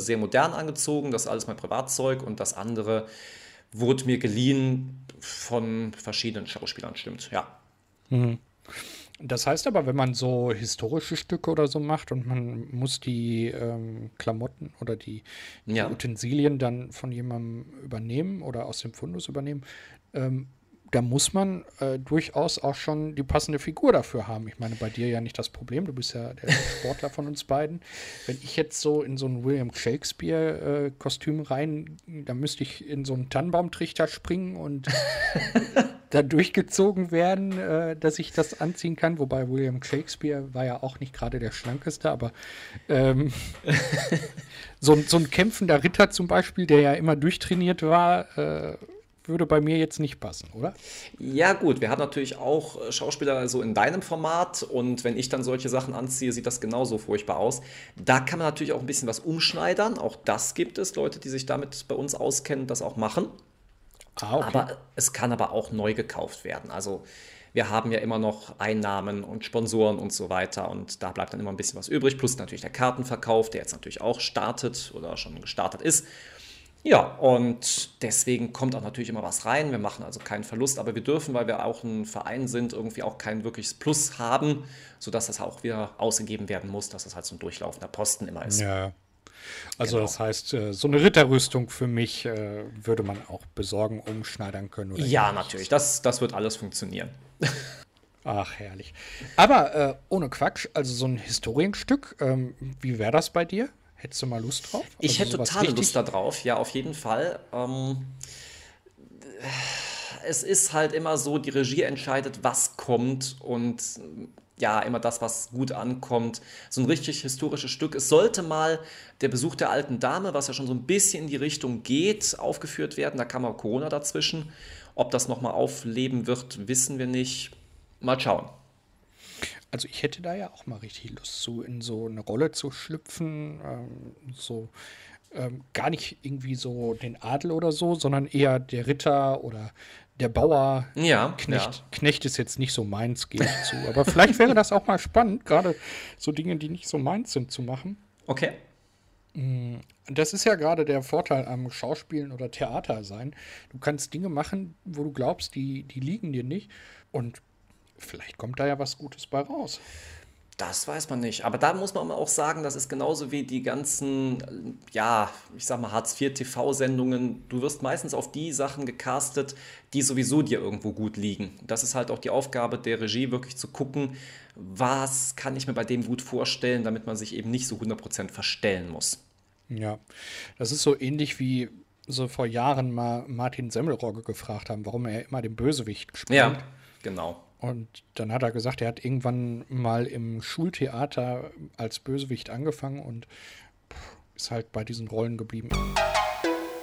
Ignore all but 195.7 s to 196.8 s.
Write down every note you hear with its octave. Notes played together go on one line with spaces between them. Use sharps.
G1 C#6
D#5 E5 G5 G#5 F6
D#5 F5 F#5 G#5 C6
E4 B4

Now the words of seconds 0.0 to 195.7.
sehr modern angezogen. Das ist alles mein Privatzeug und das andere wurde mir geliehen von verschiedenen Schauspielern, stimmt, ja. Mhm. Das heißt aber, wenn man so historische Stücke oder so macht und man muss die ähm, Klamotten oder die, die ja. Utensilien dann von jemandem übernehmen oder aus dem Fundus übernehmen, ähm, da muss man äh, durchaus auch schon die passende Figur dafür haben. Ich meine, bei dir ja nicht das Problem, du bist ja der Sportler von uns beiden. Wenn ich jetzt so in so ein William Shakespeare-Kostüm äh, rein, dann müsste ich in so einen Tannenbaumtrichter springen und da durchgezogen werden, äh, dass ich das anziehen kann. Wobei William Shakespeare war ja auch nicht gerade der schlankeste, aber ähm, so, so, ein kämpfender Ritter zum Beispiel, der ja immer durchtrainiert war, äh, würde bei mir jetzt nicht passen, oder? Ja, gut, wir haben natürlich auch äh, Schauspieler so in deinem Format und wenn ich dann solche Sachen anziehe, sieht das genauso furchtbar aus. Da kann man natürlich auch ein bisschen was umschneidern. Auch das gibt es, Leute, die sich damit bei uns auskennen, das auch machen. Ah, okay. Aber es kann aber auch neu gekauft werden. Also wir haben ja immer noch Einnahmen und Sponsoren und so weiter und da bleibt dann immer ein bisschen was übrig. Plus natürlich der Kartenverkauf, der jetzt natürlich auch startet oder schon gestartet ist. Ja, und deswegen kommt auch natürlich immer was rein. Wir machen also keinen Verlust, aber wir dürfen, weil wir auch ein Verein sind, irgendwie auch kein wirkliches Plus haben, sodass das auch wieder ausgegeben werden muss, dass das halt so ein durchlaufender Posten immer ist. Ja. Also genau. das heißt, äh, so eine Ritterrüstung für mich äh, würde man auch besorgen, umschneidern können. ja, natürlich. Das, das wird alles funktionieren. Ach, herrlich. Aber äh, ohne Quatsch, also so ein Historienstück, ähm, wie wäre das bei dir? Hättest du mal Lust drauf? Ich also hätte total Lust darauf, ja, auf jeden Fall. Ähm, es ist halt immer so, die Regie entscheidet, was kommt und ja, immer das, was gut ankommt. So ein richtig historisches Stück. Es sollte mal der Besuch der alten Dame, was ja schon so ein bisschen in die Richtung geht, aufgeführt werden. Da kam auch Corona dazwischen. Ob das nochmal aufleben wird, wissen wir nicht. Mal schauen. Also ich hätte da ja auch mal richtig Lust zu, in so eine Rolle zu schlüpfen, ähm, so ähm, gar nicht irgendwie so den Adel oder so, sondern eher der Ritter oder der Bauer. Ja. Knecht, ja. Knecht ist jetzt nicht so meins, gehe ich zu. Aber vielleicht wäre das auch mal spannend, gerade so Dinge, die nicht so meins sind, zu machen. Okay. Mm, das ist ja gerade der Vorteil am Schauspielen oder Theater sein. Du kannst Dinge machen, wo du glaubst, die, die liegen dir nicht. Und vielleicht kommt da ja was Gutes bei raus. Das weiß man nicht. Aber da muss man auch sagen, das ist genauso wie die ganzen, ja, ich sag mal, Hartz-IV-TV-Sendungen. Du wirst meistens auf die Sachen gecastet, die sowieso dir irgendwo gut liegen. Das ist halt auch die Aufgabe der Regie, wirklich zu gucken, was kann ich mir bei dem gut vorstellen, damit man sich eben nicht so 100% verstellen muss. Ja, das ist so ähnlich wie so vor Jahren mal Martin Semmelrogge gefragt haben, warum er immer den Bösewicht gespielt. Ja, genau. Und dann hat er gesagt, er hat irgendwann mal im Schultheater als Bösewicht angefangen und ist halt bei diesen Rollen geblieben.